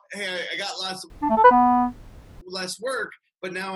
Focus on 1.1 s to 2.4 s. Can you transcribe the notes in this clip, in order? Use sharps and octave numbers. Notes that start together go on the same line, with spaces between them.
D4
A3
A4
B4
B3